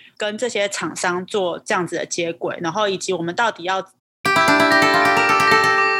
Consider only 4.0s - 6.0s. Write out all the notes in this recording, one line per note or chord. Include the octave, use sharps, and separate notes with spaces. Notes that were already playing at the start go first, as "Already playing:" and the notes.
G4 D7
E4 G6
D4
E4 G6
G4 A#6
A4 A#6
F4
G4 D7
A#4 D6
A4 D6
G4
A4 A#6
A4 A#6
D6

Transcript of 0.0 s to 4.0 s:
跟这些厂商做这样子的接轨，然后以及我们到底要。